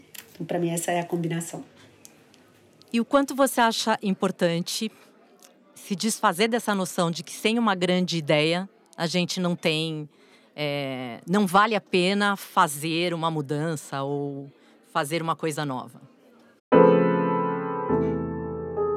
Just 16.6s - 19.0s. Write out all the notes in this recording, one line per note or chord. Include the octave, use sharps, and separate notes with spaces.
C#3 F3 A3 C4 A4 B4
E2 C3 E3 A3 A4
G#4